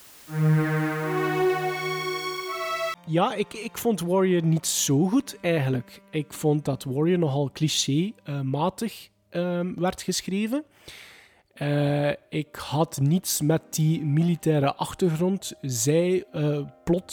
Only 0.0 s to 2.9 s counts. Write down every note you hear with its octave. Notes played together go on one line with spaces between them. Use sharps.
D#3
F#4
C#6
E5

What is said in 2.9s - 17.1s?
ja, ik, ik vond Warrior niet zo goed eigenlijk. Ik vond dat Warrior nogal cliché-matig ehm, werd geschreven. Eh, ik had niets met die militaire achtergrond, zij, eh, plot,